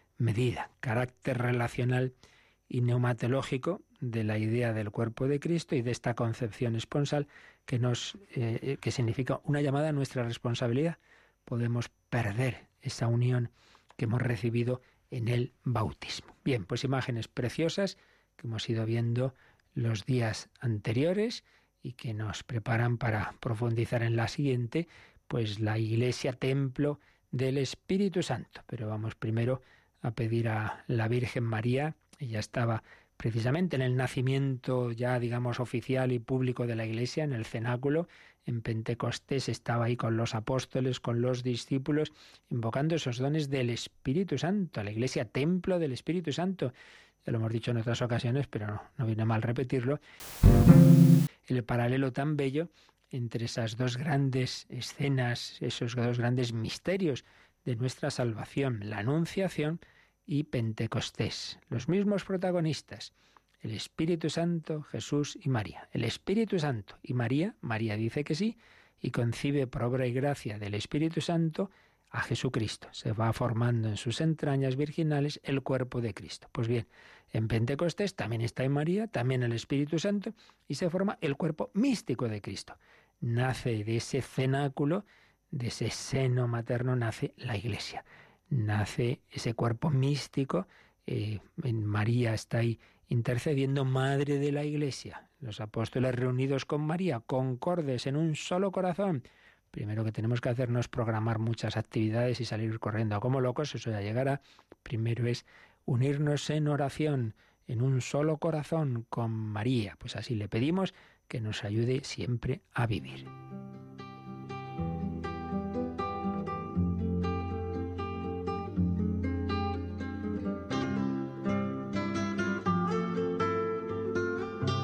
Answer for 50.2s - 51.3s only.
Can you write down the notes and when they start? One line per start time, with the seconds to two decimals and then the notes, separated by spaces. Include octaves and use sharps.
50.43 F#1 G2 A#2
50.67 C#3 E3 F3 C4